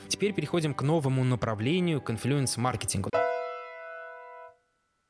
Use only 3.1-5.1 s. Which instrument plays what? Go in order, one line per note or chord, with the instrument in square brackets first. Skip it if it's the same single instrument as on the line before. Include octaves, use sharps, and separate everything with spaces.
[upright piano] B4 E5 F5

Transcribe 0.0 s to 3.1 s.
Теперь переходим к новому направлению, к инфлюенс-маркетингу.